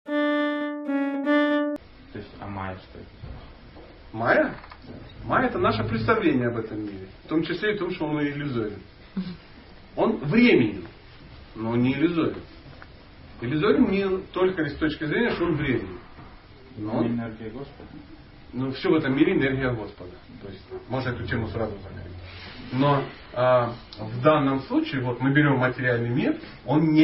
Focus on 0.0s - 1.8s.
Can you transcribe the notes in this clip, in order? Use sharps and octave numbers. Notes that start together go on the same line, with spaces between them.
D4
C#4
D4